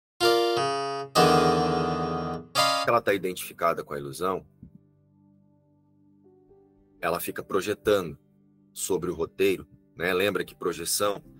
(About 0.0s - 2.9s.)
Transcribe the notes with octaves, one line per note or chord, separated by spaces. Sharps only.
F4 A#4 D5
C#3
E2 D3 D#3 D4 G#4 D#5
C#4 D5 D#5 F5 B5 C6